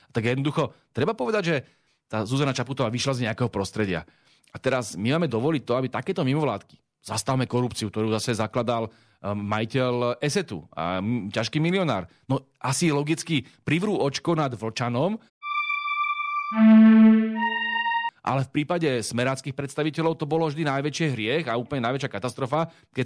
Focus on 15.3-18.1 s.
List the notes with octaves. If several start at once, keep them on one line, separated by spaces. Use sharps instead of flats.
D6
A3
A#5